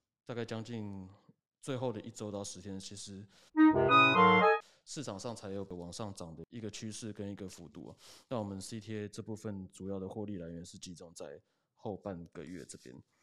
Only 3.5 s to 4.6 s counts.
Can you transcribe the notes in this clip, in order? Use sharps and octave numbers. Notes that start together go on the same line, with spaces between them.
D#4
C#2 F#2 C3
A2 C3 C#4 B4 D#6
G#2 F#3 A4 A#4 F5 C6
A4 D#5 G#5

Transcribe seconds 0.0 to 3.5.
大概将近最后的一周到十天，其实。